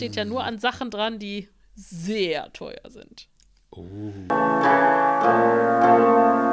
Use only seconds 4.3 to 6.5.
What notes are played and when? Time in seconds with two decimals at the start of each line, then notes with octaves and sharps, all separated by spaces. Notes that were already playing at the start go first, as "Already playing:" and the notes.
Already playing: C#3 E3 A3
4.61 C#3 E3 A3
5.21 A#2 F3 A3
5.81 A#2 F3 A3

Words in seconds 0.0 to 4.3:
steht ja nur an Sachen dran, die sehr teuer sind. Oh,